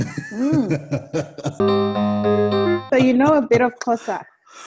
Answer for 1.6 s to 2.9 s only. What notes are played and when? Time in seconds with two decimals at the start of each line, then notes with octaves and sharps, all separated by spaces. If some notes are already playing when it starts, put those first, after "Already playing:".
Already playing: G#2 G4
1.68 C4
1.95 G#2
2.24 G#2 G#4
2.37 G#4
2.52 C4 G4
2.66 F4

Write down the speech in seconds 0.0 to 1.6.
mm.